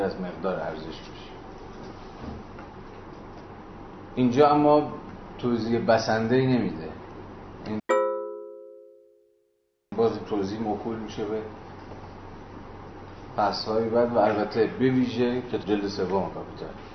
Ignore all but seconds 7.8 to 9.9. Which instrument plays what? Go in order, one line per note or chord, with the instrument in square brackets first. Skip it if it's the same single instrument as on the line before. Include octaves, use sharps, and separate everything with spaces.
[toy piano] F4 G#4 C5 E6